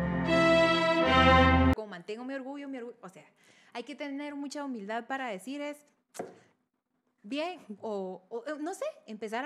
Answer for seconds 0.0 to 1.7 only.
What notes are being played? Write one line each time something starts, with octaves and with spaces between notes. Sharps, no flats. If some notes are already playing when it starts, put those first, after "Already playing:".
Already playing: D2 C3 F3
E4 E5
E2 C3 F3 C4 C5